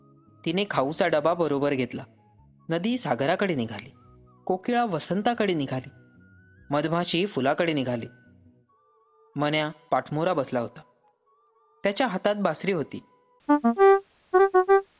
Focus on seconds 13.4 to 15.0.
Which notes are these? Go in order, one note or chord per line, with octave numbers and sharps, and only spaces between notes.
D4
A#3
G4
F#4
G4
F#4
G4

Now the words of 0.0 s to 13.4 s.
तिने खाऊचा डबा बरोबर घेतला. नदी सागराकडे निघाली. कोकिळा वसंताकडे निघाली. मधमाशी फुलाकडे निघाली. मन्या पाठमोरा बसला होता. त्याच्या हातात बासरी होती.